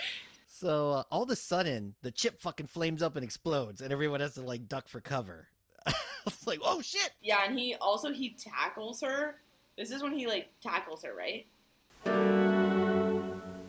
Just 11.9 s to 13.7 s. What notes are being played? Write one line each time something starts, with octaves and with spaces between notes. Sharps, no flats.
F#2 G3 A#3 D4 F#4 A4 E5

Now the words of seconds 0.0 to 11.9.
So uh, all of a sudden, the chip fucking flames up and explodes, and everyone has to like duck for cover. I was like, oh shit! yeah, and he also he tackles her. This is when he like tackles her, right?